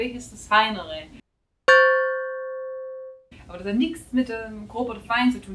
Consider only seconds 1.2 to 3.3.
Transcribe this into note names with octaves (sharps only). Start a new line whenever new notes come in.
C5 C#6 G6 A6